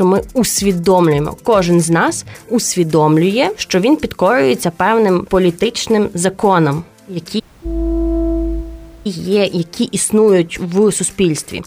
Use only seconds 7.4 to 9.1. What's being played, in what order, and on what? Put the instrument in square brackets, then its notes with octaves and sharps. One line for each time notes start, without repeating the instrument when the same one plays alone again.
[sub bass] G#1 [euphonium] E4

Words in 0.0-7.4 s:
ми усвідомлюємо. Кожен з нас усвідомлює, що він підкорюється певним політичним законам які